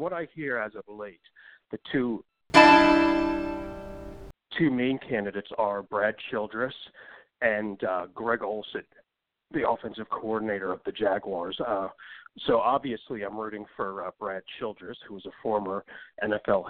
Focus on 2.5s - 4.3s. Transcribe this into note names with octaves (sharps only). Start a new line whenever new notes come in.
G3 D4 E4 D#5 F#5 A5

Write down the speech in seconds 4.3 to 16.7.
two main candidates are Brad Childress and uh, Greg Olson, the offensive coordinator of the Jaguars. Uh, so obviously, I'm rooting for uh, Brad Childress, who was a former NFL